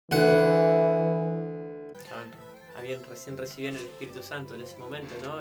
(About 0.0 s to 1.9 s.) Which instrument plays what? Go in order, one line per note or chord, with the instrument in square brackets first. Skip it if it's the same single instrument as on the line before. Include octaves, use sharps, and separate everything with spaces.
[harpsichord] D2 F#5 [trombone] E3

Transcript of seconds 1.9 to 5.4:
Estaban- habían recién recibido el Espíritu Santo en ese momento, ¿no?